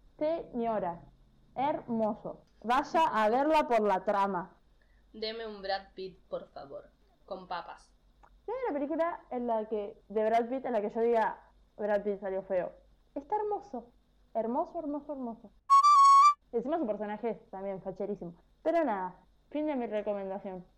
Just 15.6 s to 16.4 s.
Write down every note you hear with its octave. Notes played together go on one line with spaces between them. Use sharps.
C#6
D6
C#6
D6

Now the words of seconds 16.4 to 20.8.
Encima su personaje es también facherísimo. Pero nada, fin de mi recomendación.